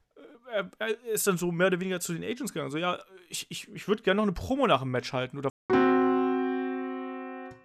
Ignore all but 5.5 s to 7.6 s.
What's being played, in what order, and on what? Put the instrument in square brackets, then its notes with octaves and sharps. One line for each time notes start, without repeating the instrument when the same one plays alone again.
[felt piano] C4 F#4